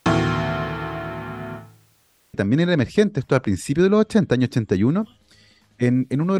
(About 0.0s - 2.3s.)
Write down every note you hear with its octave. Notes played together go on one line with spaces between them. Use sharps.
A1 D2 B2 D#3 E3